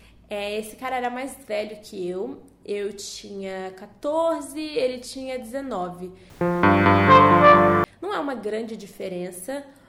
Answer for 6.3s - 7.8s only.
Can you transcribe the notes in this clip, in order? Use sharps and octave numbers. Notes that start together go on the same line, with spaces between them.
F3
G2
G2
D3 C5
F3
D5
G2